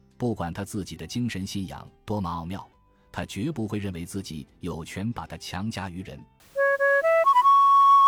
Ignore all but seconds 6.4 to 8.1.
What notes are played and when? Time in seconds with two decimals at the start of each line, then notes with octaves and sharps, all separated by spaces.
6.56 C#5
6.79 C#5
7.03 E5
7.25 C#6
7.34 B5
7.43 C#6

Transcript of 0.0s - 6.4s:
不管他自己的精神信仰多么奥妙，他绝不会认为自己有权把它强加于人，